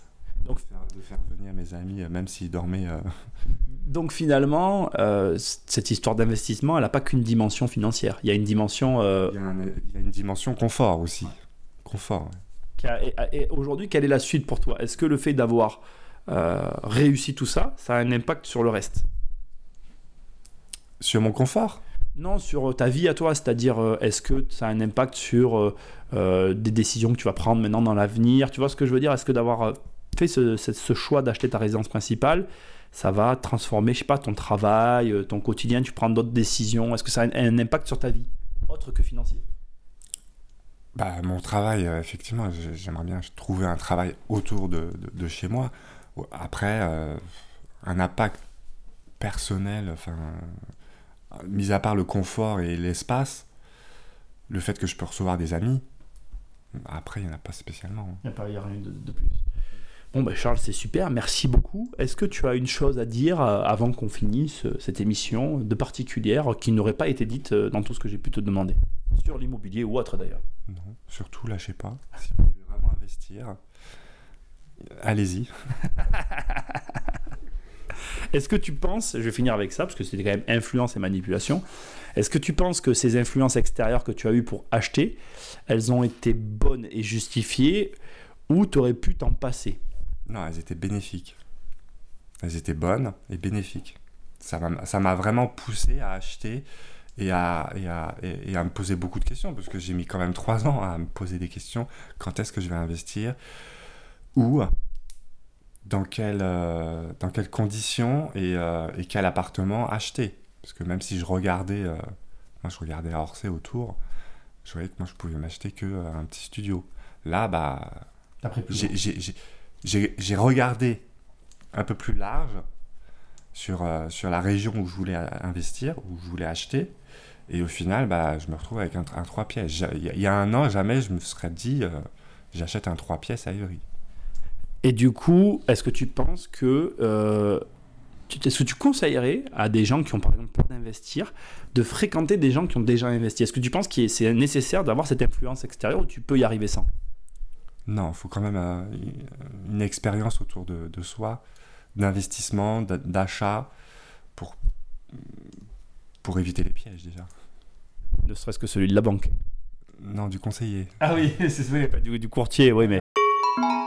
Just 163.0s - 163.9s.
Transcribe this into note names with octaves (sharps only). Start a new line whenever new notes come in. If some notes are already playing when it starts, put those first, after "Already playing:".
G#4 C#6
B5
B3
G#5
A#5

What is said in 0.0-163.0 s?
Donc, de faire venir mes amis, euh, même s'ils dormaient. Donc finalement, cette histoire d'investissement, elle n'a pas qu'une dimension financière. Il y a une dimension. Il, y a il, y a une dimension confort aussi. Confort. Et, et aujourd'hui, quelle est la suite pour toi? Est-ce que le fait d'avoir réussi tout ça, ça a un impact sur le reste? Sur mon confort? Non, sur euh, ta vie à toi, c'est-à-dire euh, est-ce que ça a un impact sur euh, des décisions que tu vas prendre maintenant dans l'avenir? Tu vois ce que je veux dire? Est-ce que d'avoir fait ce, choix d'acheter ta résidence principale, ça va transformer, je sais pas, ton travail, ton quotidien, tu prends d'autres décisions? Est-ce que ça a un, impact sur ta vie, autre que financier? Bah, Mon travail, effectivement, j'aimerais bien trouver un travail autour de, chez moi. Après, un impact personnel, enfin, mis à part le confort et l'espace, le fait que je peux recevoir des amis, après, il n'y en a pas spécialement. Il n'y a, pas, rien de, plus. Bon, ben Charles, c'est super, merci beaucoup. Est-ce que tu as une chose à dire euh, avant qu'on finisse euh, cette émission de particulière qui n'aurait pas été dite euh, dans tout ce que j'ai pu te demander? Sur l'immobilier ou autre d'ailleurs Non, surtout lâchez pas. Si vous voulez vraiment investir, allez-y. Est-ce que tu penses, je vais finir avec ça, parce que c'était quand même influence et manipulation, est-ce que tu penses que ces influences extérieures que tu as eues pour acheter, elles ont été bonnes et justifiées, ou tu aurais pu t'en passer? Non, elles étaient bénéfiques. Elles étaient bonnes et bénéfiques. Ça m'a vraiment poussé à acheter et à, et, à, et à, me poser beaucoup de questions, parce que j'ai mis quand même trois ans à me poser des questions. Quand est-ce que je vais investir? Où? Dans, quelle, euh, dans quelles conditions et, euh, et, quel appartement acheter. Parce que même si je regardais, euh, moi je regardais à Orsay autour, je voyais que moi je pouvais m'acheter qu'un petit studio. Là, bah, j'ai regardé un peu plus large sur, sur la région où je voulais investir, où je voulais acheter. Et au final, bah, je me retrouve avec un, un 3 pièces. Il y, a un an, jamais je me serais dit, j'achète un 3 pièces à Ivry. Et du coup, est-ce que tu penses que euh, est-ce que tu conseillerais à des gens qui ont par exemple peur d'investir de fréquenter des gens qui ont déjà investi? Est-ce que tu penses que c'est nécessaire d'avoir cette influence extérieure ou tu peux y arriver sans? Non, il faut quand même euh, une expérience autour de, de soi, d'investissement, d'achat, pour, pour éviter les pièges déjà. Ne serait-ce que celui de la banque. Non, du conseiller. Ah oui, c'est vrai, du, du, courtier, oui, mais.